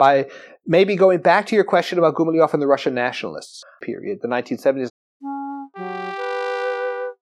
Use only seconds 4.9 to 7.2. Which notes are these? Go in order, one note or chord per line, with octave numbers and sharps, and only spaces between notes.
C#4
F#3 G4
B4